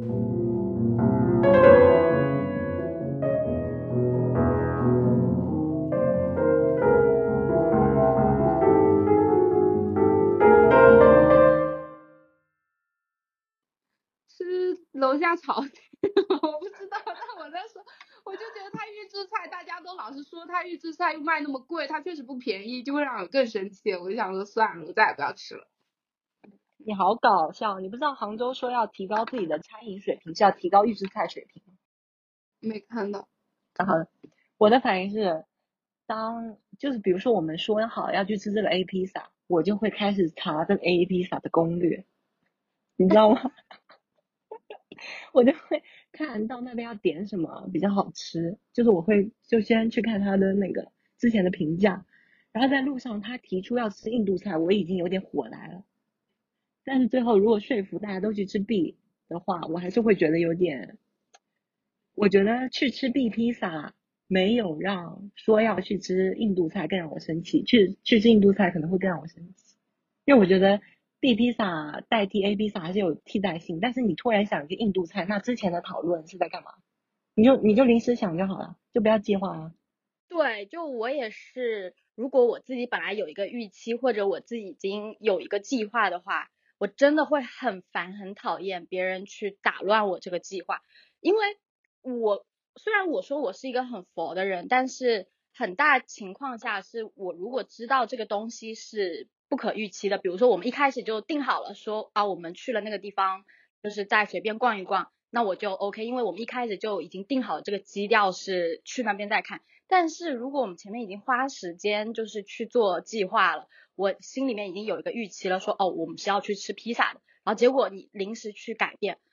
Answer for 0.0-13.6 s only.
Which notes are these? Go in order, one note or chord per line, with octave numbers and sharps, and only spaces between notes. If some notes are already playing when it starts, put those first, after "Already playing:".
Already playing: A#2 B4
C2
F3
C2
A#2
C2
F3
G1 C#5
C5
F2 B4 C#5
E3
C#3
G1
F2
E3
C#3
E1 C#5 D#5
E2
E1
B2
E1
E2
E1
B2
F#1
F2
D#3
C3
F#1 C5 D5
F2
D#3 A#4 C5
C3
B4
C#2 G#4 A#4
C3
C#2
E3
C#2
C3
C#2
E3
G#1 G4 A4
G#2
G#1 G#4
A4
F3 F#4 G#4
G#1 F#4 G#4
G#2
G#1 G4 A4
F3
D2 G#4 A#4
C3
A#4 C5
D2
C5 D5
D#3
C5 D5